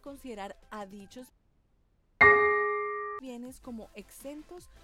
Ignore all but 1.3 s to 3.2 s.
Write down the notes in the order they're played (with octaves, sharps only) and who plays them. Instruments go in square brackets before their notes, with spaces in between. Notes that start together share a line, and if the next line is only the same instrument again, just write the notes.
[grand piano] G#4 D6 A#6 C7